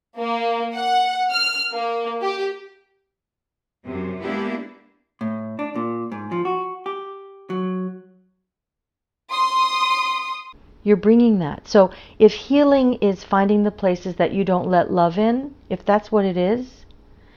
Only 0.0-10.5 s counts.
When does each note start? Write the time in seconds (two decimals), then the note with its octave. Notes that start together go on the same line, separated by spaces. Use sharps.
0.18 A#3
0.75 F#5
1.31 F6
1.73 A#3
2.22 G4
3.85 F#2 C3
4.22 G#3 A#3 B3 D4 E4 G4
5.21 A2
5.59 D4
5.76 A#2
6.12 G#2
6.32 F3
6.45 F#4
6.86 G4
7.50 F#3
9.30 C6 D#6